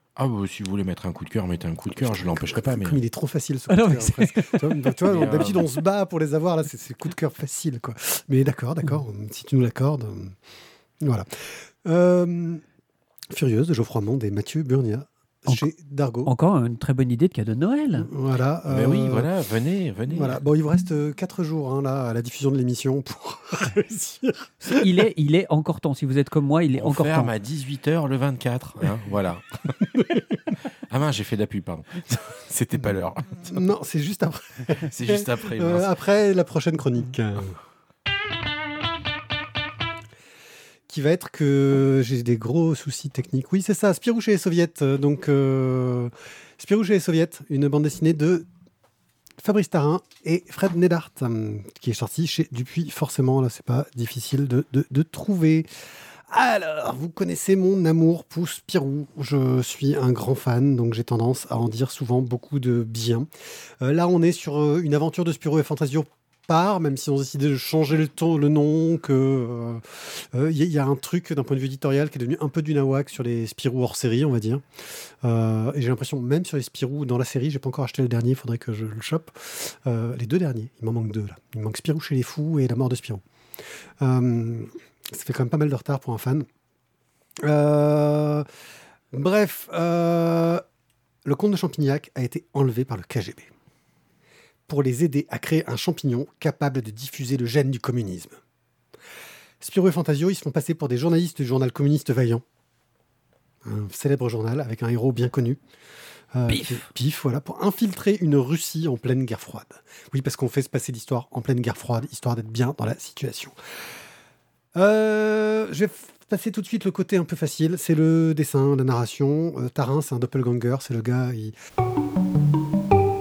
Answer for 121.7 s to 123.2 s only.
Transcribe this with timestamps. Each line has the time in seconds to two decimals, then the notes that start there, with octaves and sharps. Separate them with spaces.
121.78 A#2 F#4 F#5
121.97 D4
122.16 F#3
122.35 D3
122.54 D#4
122.73 G3
122.91 G2 G4 G5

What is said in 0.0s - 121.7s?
Ah bah, si vous voulez mettre un coup de cœur, mettez un coup de cœur, je l'empêcherai pas mais comme il est trop facile ce Ah coup non, de cœur, presque. Tu vois, donc, tu vois, Mais, d'habitude on se bat pour les avoir, là c'est c'est coup de cœur facile, quoi. Mais d'accord, d'accord, si tu nous l'accordes, euh, voilà. Euh, Furieuse de Geoffroy Monde et Mathieu Burnia Chez Dargo. Encore une très bonne idée de cadeau de Noël. Voilà. Mais oui, euh, voilà, venez, venez. Voilà. Bon, il vous reste 4 jours hein, là, à la diffusion de l'émission pour réussir. il, est, il est encore temps. Si vous êtes comme moi, il est On encore ferme temps. à 18h le 24. hein, voilà. ah mince, j'ai fait de la pub, pardon. C'était pas l'heure. non, c'est juste après, C'est juste après. euh, après la prochaine chronique. Qui va être que j'ai des gros soucis techniques. Oui, c'est ça, Spirou chez les Soviets. Donc, euh, Spirou chez les Soviets, une bande dessinée de Fabrice Tarin et Fred Nedart, euh, qui est sorti chez Dupuis. Forcément, là, c'est pas difficile de, de- trouver. Alors, vous connaissez mon amour pour Spirou. Je suis un grand fan, donc j'ai tendance à en dire souvent beaucoup de bien. Euh, là, on est sur une aventure de Spirou et Fantasio même si on a décidé de changer le, ton, le nom, que euh, euh, il y, a- il un truc d'un point de vue éditorial qui est devenu un peu du nawak sur les Spirou hors série, on va dire. Euh, et j'ai l'impression, même sur les Spirou dans la série, j'ai pas encore acheté le dernier, il faudrait que je le chope. Euh, les deux derniers, il m'en manque deux là. Il manque Spirou chez les fous et La mort de Spirou. Euh, ça fait quand même pas mal de retard pour un fan. Euh, bref, euh, le comte de Champignac a été enlevé par le KGB pour les aider à créer un champignon capable de diffuser le gène du communisme. Spirou et Fantasio, ils se font passer pour des journalistes du journal communiste Vaillant, un célèbre journal avec un héros bien connu. Euh, Pif. Pif, voilà, pour infiltrer une Russie en pleine guerre froide. Oui, parce qu'on fait se passer l'histoire en pleine guerre froide, histoire d'être bien dans la situation. Euh, je vais passer tout de suite le côté un peu facile. C'est le dessin, la narration. Euh, Tarin, c'est un doppelganger. C'est le gars, il